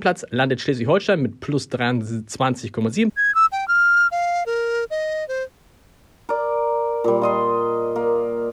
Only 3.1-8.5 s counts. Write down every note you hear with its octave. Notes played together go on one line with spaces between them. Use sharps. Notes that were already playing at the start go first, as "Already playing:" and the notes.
G#6
E6
G5
F6
F5
A#4
D#5
C5
A#4 D5
A#2 G3
F4 D#5 C6
A#3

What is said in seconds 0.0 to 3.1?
Platz landet Schleswig-Holstein mit plus 23,7